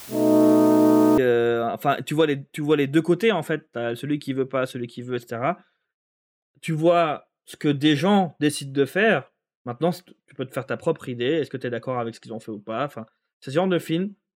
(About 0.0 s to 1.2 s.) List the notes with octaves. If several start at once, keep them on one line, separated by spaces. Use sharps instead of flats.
B2 A3 D#4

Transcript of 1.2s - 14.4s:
euh, enfin, tu vois, les, tu vois les deux côtés, en fait. Celui qui veut pas, celui qui veut, etc. Tu vois ce que des gens décident de faire. Maintenant, tu peux te faire ta propre idée. Est-ce que tu es d'accord avec ce qu'ils ont fait ou pas? Enfin, c'est ce genre de film.